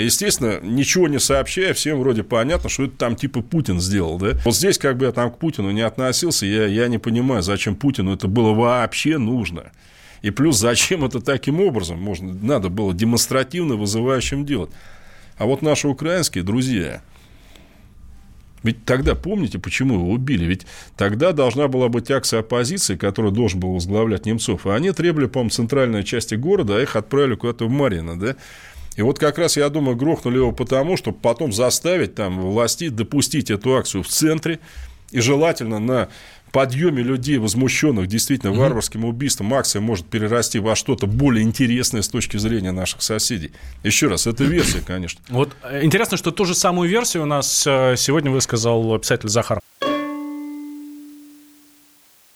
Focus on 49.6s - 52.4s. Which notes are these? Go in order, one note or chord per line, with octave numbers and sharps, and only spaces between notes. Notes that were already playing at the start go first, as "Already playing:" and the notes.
D4 C#5